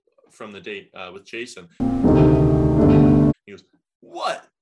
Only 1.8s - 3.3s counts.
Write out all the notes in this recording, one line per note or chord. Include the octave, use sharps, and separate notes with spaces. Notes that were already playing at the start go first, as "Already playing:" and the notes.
Already playing: A#2 C4
D2 C3 D#3 A3 D#4
G1 G2 D3 A3 D4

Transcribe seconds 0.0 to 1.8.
from the date uh, with Jason.